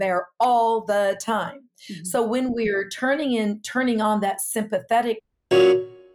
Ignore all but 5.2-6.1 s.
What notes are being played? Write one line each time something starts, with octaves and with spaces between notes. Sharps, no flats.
A#2 F#3 C#4